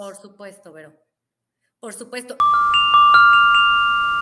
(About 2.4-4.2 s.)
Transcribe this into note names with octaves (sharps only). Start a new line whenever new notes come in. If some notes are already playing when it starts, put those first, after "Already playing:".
Already playing: D6
F6
F7
D6
F6
F7
F7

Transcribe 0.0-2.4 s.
Por supuesto, Vero. Por supuesto,